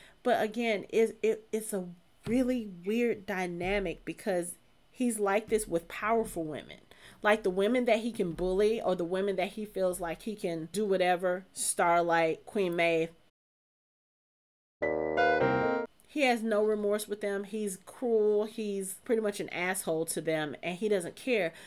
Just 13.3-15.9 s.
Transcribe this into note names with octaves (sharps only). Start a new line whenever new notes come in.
D#2 D5 B6
B4 F5
C2 A#3 C4
A4 D#5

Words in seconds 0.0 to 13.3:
but again, it, it it's a really weird dynamic because he's like this with powerful women. Like the women that he can bully or the women that he feels like he can do whatever, Starlight, Queen Maeve,